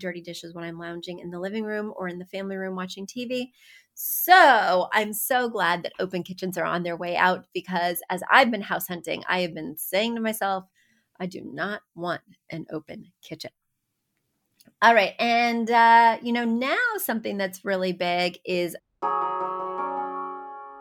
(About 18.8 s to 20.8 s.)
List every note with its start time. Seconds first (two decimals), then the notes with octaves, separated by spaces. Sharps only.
19.02 F#3 G#4
19.21 F#3
19.40 F#3
19.59 F#3
19.78 C#4 D5
19.97 C#4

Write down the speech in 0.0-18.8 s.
dirty dishes when I'm lounging in the living room or in the family room watching TV. So I'm so glad that open kitchens are on their way out because as I've been house hunting, I have been saying to myself, I do not want an open kitchen. All right. And, uh, you know, now something that's really big is